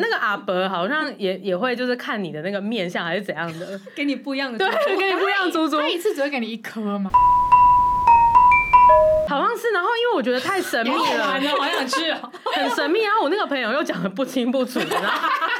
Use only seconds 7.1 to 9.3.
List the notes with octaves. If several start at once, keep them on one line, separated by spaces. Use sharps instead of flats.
B5
B5
A#5
B5
D7
B5
D#5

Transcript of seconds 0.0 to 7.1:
那个阿伯好像也也会就是看你的那个面相还是怎样的，给你不一样的对，给你不一样的珠珠，他一次只会给你一颗吗？